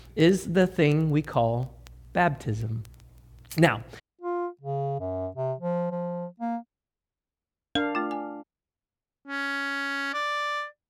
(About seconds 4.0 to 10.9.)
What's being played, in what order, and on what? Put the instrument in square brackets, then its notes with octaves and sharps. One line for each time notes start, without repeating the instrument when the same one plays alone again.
[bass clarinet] F4
C#3
F#2
C3
F3
F3
A#3
[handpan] D4 F5 [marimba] A#4
[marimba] A3 F4
G#5
[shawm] C#4
D5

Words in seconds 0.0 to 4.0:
is the thing we call baptism. Now,